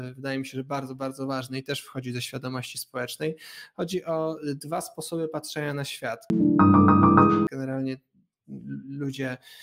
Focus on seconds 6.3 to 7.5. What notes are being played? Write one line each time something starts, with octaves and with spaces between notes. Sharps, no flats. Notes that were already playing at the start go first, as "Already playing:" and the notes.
Already playing: E3 F#3 A3
D4
G2 D#6
D6
A3
D#6
E3 D6
G#3 D#6